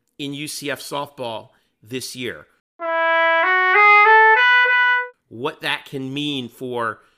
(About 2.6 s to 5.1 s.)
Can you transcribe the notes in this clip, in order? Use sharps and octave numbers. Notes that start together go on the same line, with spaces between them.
E4
F#4
G#4
A4
B4
B4